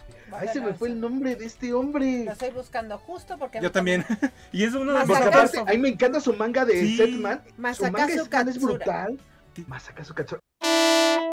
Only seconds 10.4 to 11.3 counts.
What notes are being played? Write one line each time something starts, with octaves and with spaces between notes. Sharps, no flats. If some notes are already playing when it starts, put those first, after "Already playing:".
D4 E4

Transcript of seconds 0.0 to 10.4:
Ay, se me fue el nombre de este hombre. Lo estoy buscando justo porque. a Yo también. y es uno de los aparte, a mí me encanta su manga de Sí. Setman. Su manga de es Katsura. brutal. Masakazu Katsura.